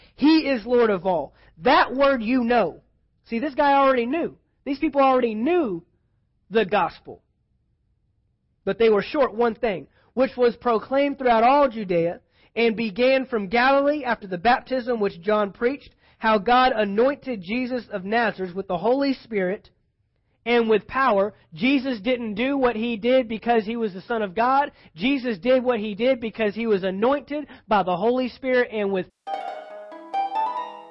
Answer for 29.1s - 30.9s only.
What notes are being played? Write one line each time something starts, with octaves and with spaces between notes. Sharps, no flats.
G#3 G5
F#5
F5
G#3 F#5
G#3
E4
E3 G5
G#3 A5
B5
E3 A#5